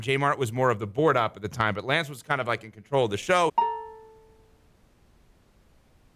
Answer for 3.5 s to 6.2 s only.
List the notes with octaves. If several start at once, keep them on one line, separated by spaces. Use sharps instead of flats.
A4 A#5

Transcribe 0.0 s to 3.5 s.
J Mart was more of the board op at the time, but Lance was kind of like in control of the show.